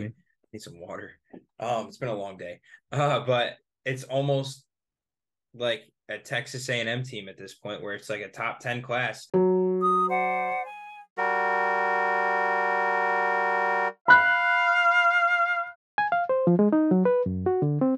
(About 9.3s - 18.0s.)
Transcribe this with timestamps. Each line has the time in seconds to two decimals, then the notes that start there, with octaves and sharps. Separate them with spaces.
9.34 F#3
9.81 D#6
10.08 C5 D5 F#5
10.66 G#5
11.18 G3 F#4 A#4
14.08 F5 B5 F#6
15.98 G#5
16.12 F5
16.29 C5
16.47 F3
16.59 G#3
16.73 D#4
16.91 F#3
17.05 B4
17.26 F#2
17.46 F#4
17.62 D3
17.81 C4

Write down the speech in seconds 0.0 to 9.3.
right need some water. Um, it's been a long day. Uh, but it's almost like a Texas A&M team at this point where it's like a top 10 class